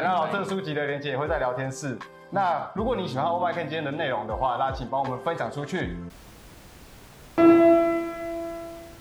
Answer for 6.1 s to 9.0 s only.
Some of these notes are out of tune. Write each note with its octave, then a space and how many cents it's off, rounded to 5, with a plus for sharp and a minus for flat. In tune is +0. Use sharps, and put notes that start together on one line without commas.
E4 +30